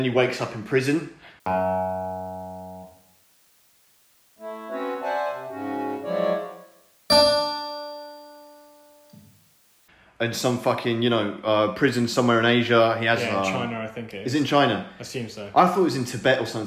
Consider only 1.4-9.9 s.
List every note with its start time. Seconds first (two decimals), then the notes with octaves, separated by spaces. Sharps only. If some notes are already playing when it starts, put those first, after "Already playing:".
1.46 F#2
4.39 A3 E4
4.70 C4 C#4 F#4 B4 C#5
5.02 C5 D5 E5 F#5 G#5 A5
5.30 C3
5.49 G#2 C#3 C#4 F#4
6.03 F3 F#3 G#3 E4 C#5 D5
7.10 D4 D5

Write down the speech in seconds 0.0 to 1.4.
he wakes up in prison,